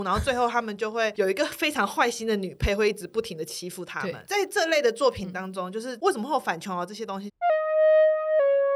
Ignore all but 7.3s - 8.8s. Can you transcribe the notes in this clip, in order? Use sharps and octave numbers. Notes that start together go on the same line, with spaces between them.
F5
D#5
C#5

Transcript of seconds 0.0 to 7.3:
然后最后他们就会有一个非常坏心的女配，会一直不停的欺负他们。在这类的作品当中，就是为什么会有反琼瑶这些东西？